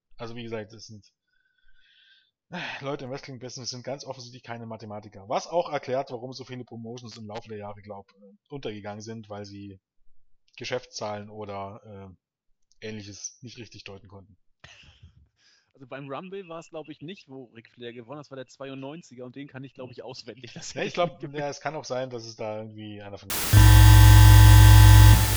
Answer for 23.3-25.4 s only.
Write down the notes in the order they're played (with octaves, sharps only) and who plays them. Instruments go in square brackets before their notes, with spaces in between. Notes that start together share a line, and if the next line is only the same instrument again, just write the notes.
[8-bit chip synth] A#1 G#2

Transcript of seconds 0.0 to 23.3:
Also wie gesagt, das sind Leute im Wrestling-Business sind ganz offensichtlich keine Mathematiker. Was auch erklärt, warum so viele Promotions im Laufe der Jahre, glaub, äh, untergegangen sind, weil sie Geschäftszahlen oder äh, ähnliches nicht richtig deuten konnten. Also beim Rumble war es, glaube ich, nicht, wo Ric Flair gewonnen hat. Das war der 92er und den kann ich, glaube ich, auswendig. Das Ja, ich glaube, ja, es kann auch sein, dass es da irgendwie einer von